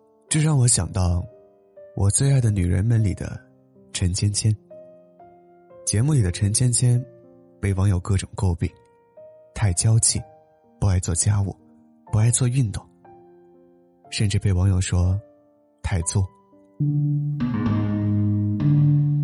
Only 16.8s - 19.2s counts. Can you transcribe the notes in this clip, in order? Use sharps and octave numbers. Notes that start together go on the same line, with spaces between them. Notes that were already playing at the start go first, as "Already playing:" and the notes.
Already playing: D3
B2
G#2
G#2
D3